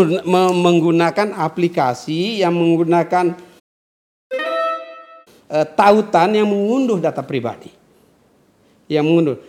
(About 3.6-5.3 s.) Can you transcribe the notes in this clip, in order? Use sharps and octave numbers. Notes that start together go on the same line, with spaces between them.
C5
D#5
E5